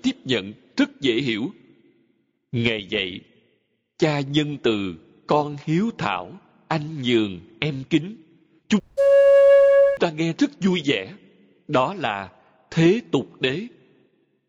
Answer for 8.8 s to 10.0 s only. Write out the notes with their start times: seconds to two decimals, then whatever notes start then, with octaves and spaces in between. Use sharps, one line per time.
8.98 C#5